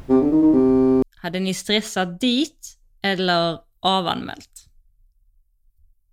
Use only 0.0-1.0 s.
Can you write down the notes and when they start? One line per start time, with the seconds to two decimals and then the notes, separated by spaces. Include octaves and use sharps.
0.09 C3
0.21 D3
0.32 D#3
0.42 D#3
0.53 C3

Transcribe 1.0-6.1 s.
Hade ni stressat dit eller avanmält?